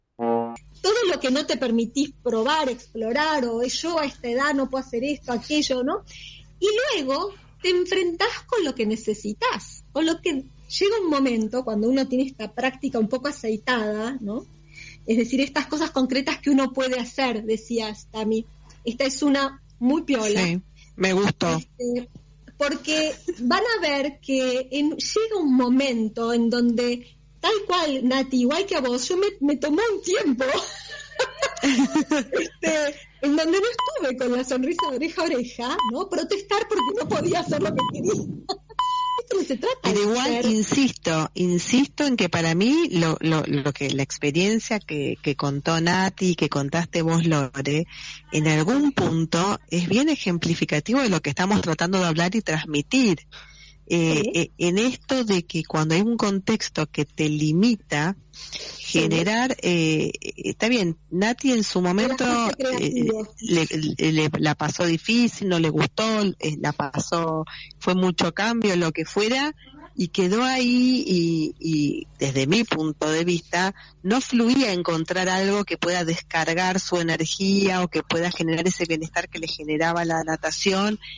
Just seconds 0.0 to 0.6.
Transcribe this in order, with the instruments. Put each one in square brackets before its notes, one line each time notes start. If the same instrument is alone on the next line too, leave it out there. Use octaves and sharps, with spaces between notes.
[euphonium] A#2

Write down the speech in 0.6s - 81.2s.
todo lo que no te permitís probar, explorar, o yo a esta edad no puedo hacer esto, aquello, ¿no? Y luego te enfrentás con lo que necesitas, con lo que llega un momento cuando uno tiene esta práctica un poco aceitada, ¿no? Es decir, estas cosas concretas que uno puede hacer, decías, Tami. Esta es una muy piola. Sí, me gustó. Este, porque van a ver que llega un momento en donde, tal cual, Nati, igual que a vos, yo me, me tomó un tiempo este, en donde no estuve con la sonrisa de oreja a oreja, ¿no? Protestar porque no podía hacer lo que quería. Pero igual insisto, insisto en que para mí lo, lo, lo que la experiencia que, que contó Nati y que contaste vos, Lore, en algún punto es bien ejemplificativo de lo que estamos tratando de hablar y transmitir. Eh, eh, en esto de que cuando hay un contexto que te limita, generar, eh, está bien, Nati en su momento le, la pasó difícil, no le gustó, la pasó, fue mucho cambio, lo que fuera, y quedó ahí y, y, desde mi punto de vista no fluía encontrar algo que pueda descargar su energía o que pueda generar ese bienestar que le generaba la natación,